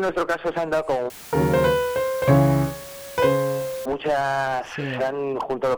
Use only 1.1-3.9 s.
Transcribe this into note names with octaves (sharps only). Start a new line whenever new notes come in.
D#2 C#3 F#3 A#4
C5
B4
C5
C5
C#2 C#3 E3 C#5
B4
C#3 C5